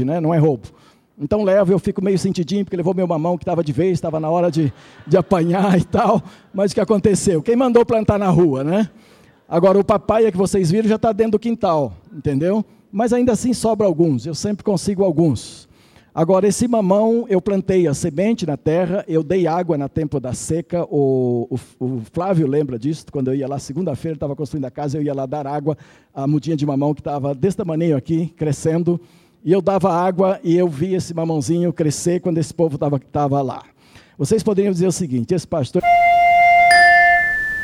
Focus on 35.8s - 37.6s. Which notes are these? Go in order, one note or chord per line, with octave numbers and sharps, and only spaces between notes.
F5
A6